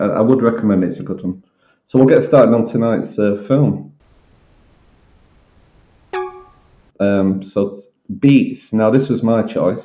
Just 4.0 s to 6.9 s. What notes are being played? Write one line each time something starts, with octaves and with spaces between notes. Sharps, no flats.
F#4 G#5 C#6 D6